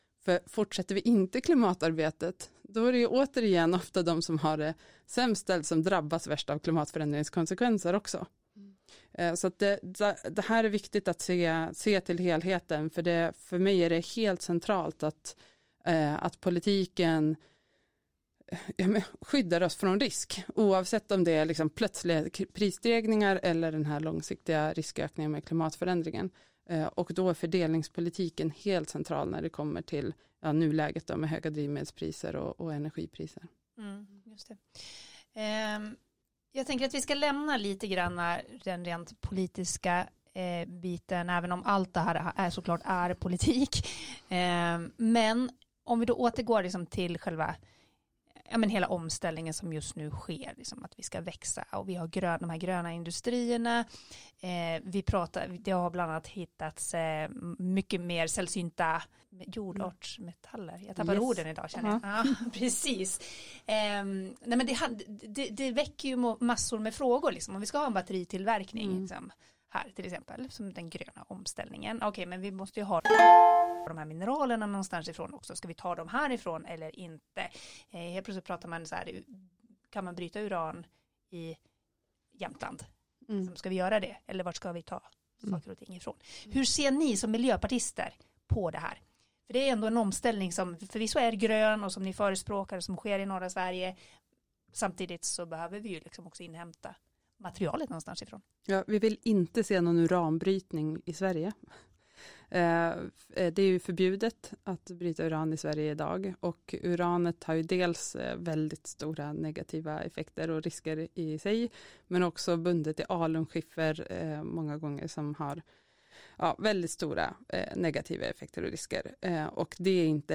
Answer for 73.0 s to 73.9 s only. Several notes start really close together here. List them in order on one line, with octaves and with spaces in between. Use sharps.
G#5 A4 A5 F4